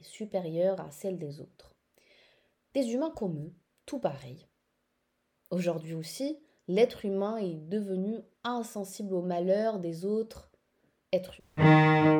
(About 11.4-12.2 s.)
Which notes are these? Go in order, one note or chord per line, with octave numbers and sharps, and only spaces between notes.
D#3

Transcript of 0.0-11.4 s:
supérieure à celle des autres. Des humains comme eux, tout pareil. Aujourd'hui aussi, l'être humain est devenu insensible au malheur des autres êtres